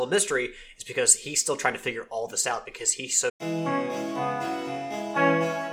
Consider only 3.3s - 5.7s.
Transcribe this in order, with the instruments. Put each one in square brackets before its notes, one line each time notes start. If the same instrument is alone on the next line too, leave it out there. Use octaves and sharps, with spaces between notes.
[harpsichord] E3 G#3 E4
[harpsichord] B2 [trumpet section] C#4
[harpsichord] G#3 C#4 E4
[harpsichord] C#3 [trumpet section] B3
[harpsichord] F#3 C#4 E4
C#3
G#3 E4
[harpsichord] E3 [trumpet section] C#4
[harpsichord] C#4 E4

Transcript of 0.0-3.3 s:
a mystery is because he's still trying to figure all this out because he's so